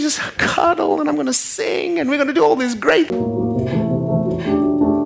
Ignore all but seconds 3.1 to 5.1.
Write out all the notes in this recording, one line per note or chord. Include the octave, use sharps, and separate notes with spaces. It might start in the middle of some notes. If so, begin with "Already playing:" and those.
Already playing: F#3 A#3
A2
F#3 A#3
C3
E3 A3
C3
E3 A3
F#3
A3 D4 G4
F#3
A3 D4 G4